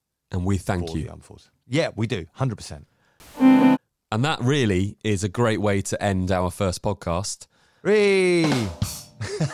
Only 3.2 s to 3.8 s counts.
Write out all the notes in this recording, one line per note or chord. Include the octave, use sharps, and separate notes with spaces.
C#3 E3 G#3 B3 C4 D4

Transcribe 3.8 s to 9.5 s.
And that really is a great way to end our first podcast. Ree.